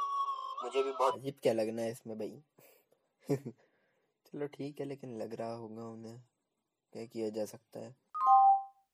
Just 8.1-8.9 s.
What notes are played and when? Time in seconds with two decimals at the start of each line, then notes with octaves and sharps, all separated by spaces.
8.15 D#6
8.21 C6
8.27 G5